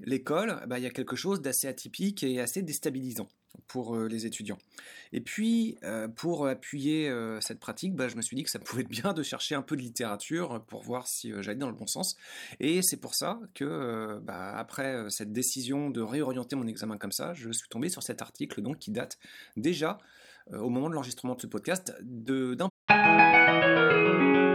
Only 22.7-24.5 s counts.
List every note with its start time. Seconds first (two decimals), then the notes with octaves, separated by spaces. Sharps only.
22.90 G#3 G#5
23.04 E3 G#5
23.18 B3 G#5
23.33 E3 F#5
23.47 E3 D#5
23.62 E3 C#5
23.76 B3 A#4
23.90 E3 G#4
24.05 F#3
24.20 C#4
24.34 F#3